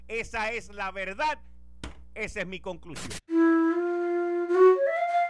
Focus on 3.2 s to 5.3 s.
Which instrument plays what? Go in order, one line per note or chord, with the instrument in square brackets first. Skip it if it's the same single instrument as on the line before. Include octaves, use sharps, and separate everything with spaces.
[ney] E4
F4
F4
F#4
C#5
E5
F5
F5